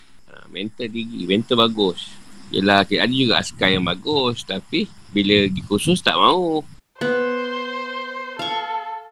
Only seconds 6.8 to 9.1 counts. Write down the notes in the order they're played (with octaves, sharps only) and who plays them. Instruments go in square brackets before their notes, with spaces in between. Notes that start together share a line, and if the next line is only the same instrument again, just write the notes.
[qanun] B3 [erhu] C5
[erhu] A4 [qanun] F5 C#6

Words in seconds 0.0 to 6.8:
ha, mental tinggi mental bagus Yelah, ada juga askar yang bagus Tapi bila pergi kursus tak mau